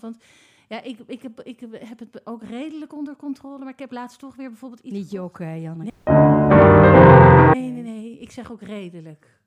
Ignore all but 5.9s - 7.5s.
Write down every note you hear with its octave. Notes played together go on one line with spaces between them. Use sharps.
D2 D3 D#5
G2 D#3 D5
C5
F2 C3 D#3 B4
D#3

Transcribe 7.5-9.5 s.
Nee, nee, nee. Ik zeg ook redelijk.